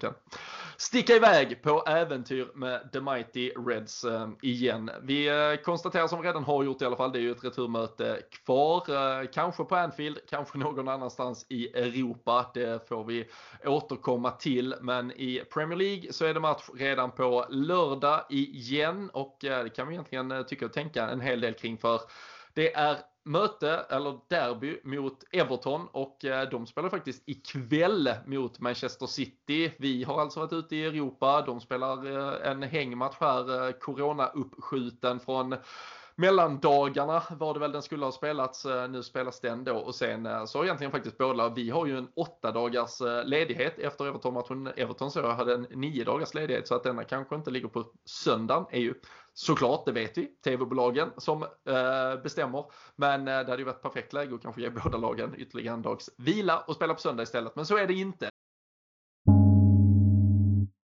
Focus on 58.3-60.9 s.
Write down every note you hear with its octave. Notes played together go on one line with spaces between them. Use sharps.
G2 G#3 C#4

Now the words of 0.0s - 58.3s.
kan sticka iväg på äventyr med The Mighty Reds eh, igen. Vi konstaterar som vi redan har gjort i alla fall, det är ju ett returmöte kvar. Kanske på Anfield, kanske någon annanstans i Europa. Det får vi återkomma till. Men i Premier League så är det match redan på lördag igen och det kan vi egentligen eh, tycka och tänka en hel del kring för det är möte eller derby mot Everton och eh, de spelar faktiskt ikväll mot Manchester City. Vi har alltså varit ute i Europa. De spelar eh, en hängmatch här, corona-uppskjuten från mellandagarna var det väl den skulle ha spelats. Nu spelas den då och sen så så egentligen faktiskt båda. Vi har ju en åtta dagars ledighet efter Everton-matchen. Everton så hade en nio dagars ledighet så att denna kanske inte ligger på söndagen är ju såklart, det vet vi, tv-bolagen som eh, bestämmer. Men eh, det hade ju varit perfekt läge att kanske ge båda lagen ytterligare en dags vila och spela på söndag istället. Men så är det inte.